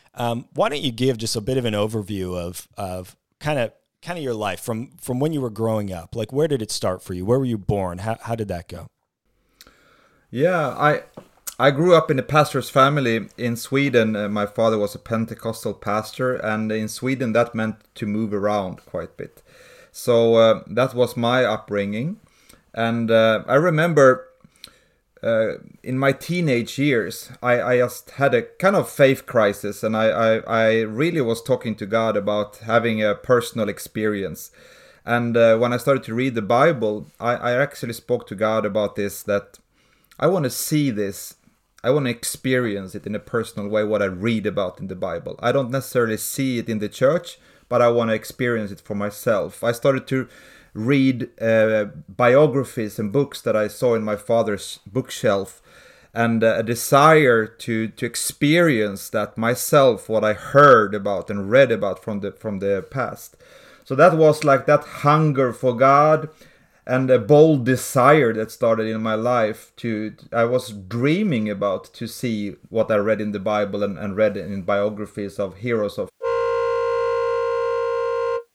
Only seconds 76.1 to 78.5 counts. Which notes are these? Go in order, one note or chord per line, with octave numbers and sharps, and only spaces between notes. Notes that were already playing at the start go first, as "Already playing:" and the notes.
A#4 C5